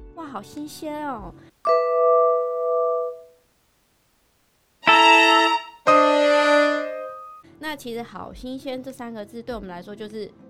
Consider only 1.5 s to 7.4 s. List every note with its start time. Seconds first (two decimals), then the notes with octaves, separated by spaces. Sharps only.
1.65 B4 E5 D6
4.87 E4 A4 A#5
5.87 D4 C5 D#5 D#6